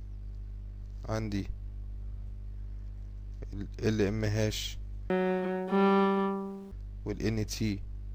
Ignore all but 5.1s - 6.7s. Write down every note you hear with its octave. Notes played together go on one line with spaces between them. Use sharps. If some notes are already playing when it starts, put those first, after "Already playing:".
Already playing: F#3
G3